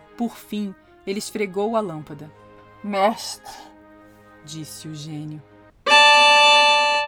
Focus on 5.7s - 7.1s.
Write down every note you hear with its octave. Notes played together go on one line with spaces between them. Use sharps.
D5 A5